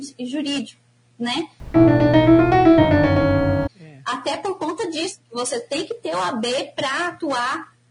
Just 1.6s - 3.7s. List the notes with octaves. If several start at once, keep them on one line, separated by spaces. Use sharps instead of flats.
B1 A2 E3 E4
D4
D4
D#4
E4
F4
F#4
E4
G1 F#2 D#3 D#4
D4
C#4
C#4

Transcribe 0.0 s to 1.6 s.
jurídico, né?